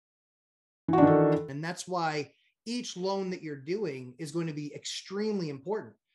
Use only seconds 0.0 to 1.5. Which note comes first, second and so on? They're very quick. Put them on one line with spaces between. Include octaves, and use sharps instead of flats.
E3 F#4 D4 D#3 A4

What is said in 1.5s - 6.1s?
And that's why each loan that you're doing is going to be extremely important.